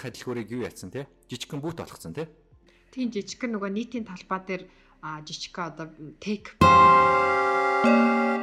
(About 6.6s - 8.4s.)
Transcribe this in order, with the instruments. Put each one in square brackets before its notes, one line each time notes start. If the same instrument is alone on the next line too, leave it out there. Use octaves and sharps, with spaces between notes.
[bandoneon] C#4 G4 F5 [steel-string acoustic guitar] C5 [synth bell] C#5
[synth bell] A#3 C#5 D5